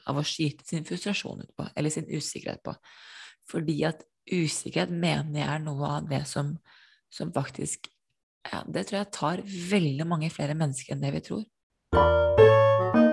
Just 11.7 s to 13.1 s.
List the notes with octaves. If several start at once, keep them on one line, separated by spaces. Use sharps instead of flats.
E2 F4 A#4 D5 B5
A2 A4 C#5
F#3
A#3 D#4